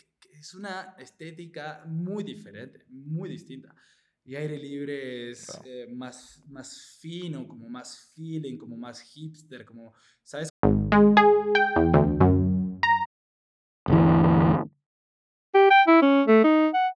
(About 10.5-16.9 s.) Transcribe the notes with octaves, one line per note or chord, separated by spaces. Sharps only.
G#1
G#3
G#4
G5
E2
D2
F#2
A#5
G1 D2 E3
G4
G5
E4
C#4
A3
D#4
F#5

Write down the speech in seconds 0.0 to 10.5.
que es una estética muy diferente, muy distinta y aire libre es eh, más, más fino, como más feeling, como más hipster, como, ¿sabes?